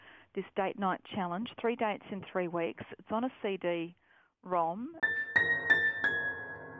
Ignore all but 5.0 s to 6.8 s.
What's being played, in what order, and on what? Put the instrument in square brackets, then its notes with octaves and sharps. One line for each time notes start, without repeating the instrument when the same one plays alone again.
[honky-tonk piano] A6
A#6
A6
G#6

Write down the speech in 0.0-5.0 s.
this date night challenge, three dates in three weeks. It's on a CD ROM.